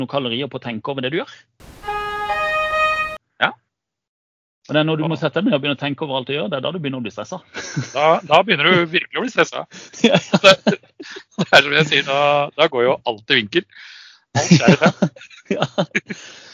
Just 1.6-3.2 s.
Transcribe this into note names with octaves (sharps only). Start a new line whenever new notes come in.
G#4
D#5
D#5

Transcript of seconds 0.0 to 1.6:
noen kalorier på å tenke over det du gjør.